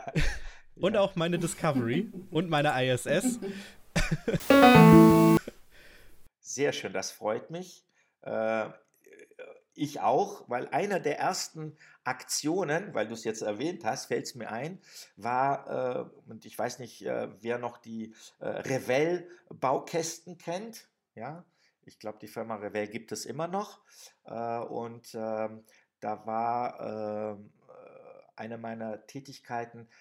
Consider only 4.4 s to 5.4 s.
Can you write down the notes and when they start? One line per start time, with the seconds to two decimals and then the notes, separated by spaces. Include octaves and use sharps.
4.50 C#4
4.62 B3
4.74 E3 A3
4.93 E4
5.10 A3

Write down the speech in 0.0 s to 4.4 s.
und auch meine Discovery und meine ISS.